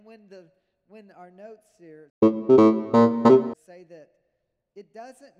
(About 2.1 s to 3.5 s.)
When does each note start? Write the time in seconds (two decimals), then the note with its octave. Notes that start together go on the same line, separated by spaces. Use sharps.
2.22 A2
2.49 C3
2.58 A2
2.94 A#2
3.25 A#2
3.29 C3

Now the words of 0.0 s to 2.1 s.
when the when our notes here